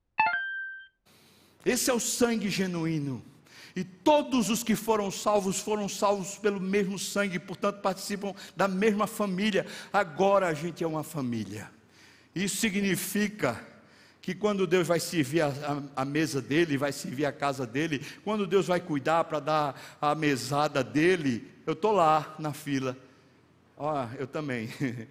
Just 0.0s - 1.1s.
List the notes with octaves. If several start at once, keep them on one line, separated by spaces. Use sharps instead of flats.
A5
F5
G6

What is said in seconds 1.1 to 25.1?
Esse é o sangue genuíno. E todos os que foram salvos foram salvos pelo mesmo sangue, portanto participam da mesma família. Agora a gente é uma família. Isso significa que quando Deus vai servir a, a, a, mesa dele, vai servir a casa dele, quando Deus vai cuidar para dar a mesada dele, eu estou lá na fila. Oh, eu também,